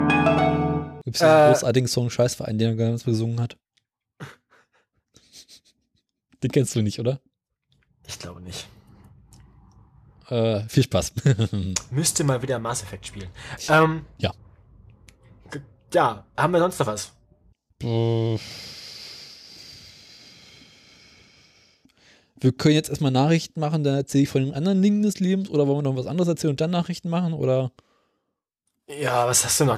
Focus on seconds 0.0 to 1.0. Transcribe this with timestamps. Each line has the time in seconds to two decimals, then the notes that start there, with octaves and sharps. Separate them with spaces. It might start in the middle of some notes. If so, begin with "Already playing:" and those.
Already playing: E2 D3 A3 D4
0.10 G#5
0.26 E5
0.38 F#5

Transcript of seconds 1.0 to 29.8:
Gibt es einen Äh, großartigen Song Scheißverein, den er damals gesungen hat? Den kennst du nicht, oder? ich glaube nicht. Äh, viel Spaß. Müsste mal wieder Mass Effect spielen. Ähm, Ja. Ja, haben wir sonst noch was? Wir können jetzt erstmal Nachrichten machen, dann erzähle ich von den anderen Dingen des Lebens oder wollen wir noch was anderes erzählen und dann Nachrichten machen oder Ja, was hast du noch?